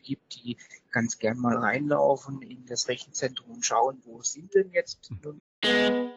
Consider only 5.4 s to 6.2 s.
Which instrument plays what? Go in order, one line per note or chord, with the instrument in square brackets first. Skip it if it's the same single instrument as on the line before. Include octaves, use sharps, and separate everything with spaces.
[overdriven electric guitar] G#3 [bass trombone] B3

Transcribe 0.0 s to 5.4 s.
gibt, die ganz gern mal reinlaufen in das Rechenzentrum und schauen, wo sind denn jetzt nun